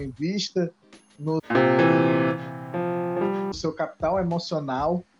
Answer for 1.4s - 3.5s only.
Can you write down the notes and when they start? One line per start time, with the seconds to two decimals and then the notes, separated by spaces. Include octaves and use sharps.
1.50 A#2
1.55 C3
1.79 E3
2.74 F3
3.16 F3
3.21 G3